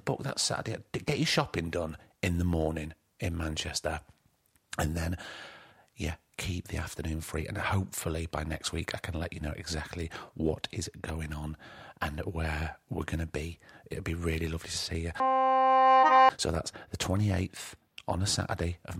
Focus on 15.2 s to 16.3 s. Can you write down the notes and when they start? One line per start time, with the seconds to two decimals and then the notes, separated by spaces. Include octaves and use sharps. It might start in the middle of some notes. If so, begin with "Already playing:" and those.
Already playing: C4
16.04 D#4
16.10 C4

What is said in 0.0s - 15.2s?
book that Saturday, get your shopping done in the morning in Manchester, and then, keep the afternoon free. And hopefully by next week, I can let you know exactly what is going on and where we're going to be. It'll be really lovely to see you.